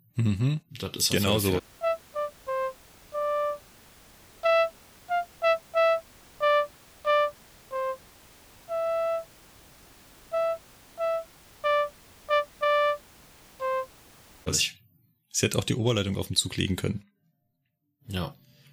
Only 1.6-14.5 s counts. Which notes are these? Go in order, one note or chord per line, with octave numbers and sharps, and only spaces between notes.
E5
D5
C5
D5
E5
F5
E5
E5
D5
D5
C5
E5
E5
E5
D5
D5
D5
C5